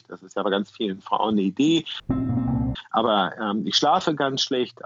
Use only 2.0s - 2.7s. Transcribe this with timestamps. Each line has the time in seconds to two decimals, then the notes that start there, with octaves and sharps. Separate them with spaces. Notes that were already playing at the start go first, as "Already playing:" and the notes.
2.09 A#2 C4
2.29 A#2
2.37 C4
2.47 C2